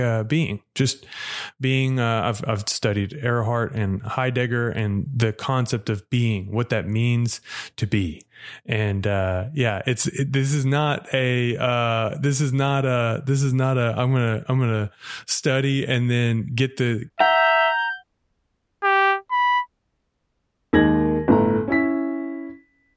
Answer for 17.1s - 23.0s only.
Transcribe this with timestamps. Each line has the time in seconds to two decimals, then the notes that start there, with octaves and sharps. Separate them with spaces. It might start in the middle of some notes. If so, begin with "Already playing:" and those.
17.20 E5 F#5 A#5 G6
18.83 G4
19.31 B5
20.73 D#2 D#3 G#3 G#6 A#6 F#7
21.28 G1 A2 A#5
21.68 C#4 E4 B6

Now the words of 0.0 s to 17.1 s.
uh, being, just being, uh, I've, I've studied Erhard and Heidegger and the concept of being, what that means to be. And, uh, yeah, it's, it, this is not a, uh, this is not a, this is not a, I'm to, I'm to study and then get the,